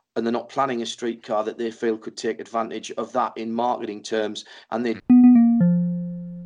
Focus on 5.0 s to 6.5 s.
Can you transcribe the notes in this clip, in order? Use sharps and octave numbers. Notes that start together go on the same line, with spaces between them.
B3
B3
A#3
F3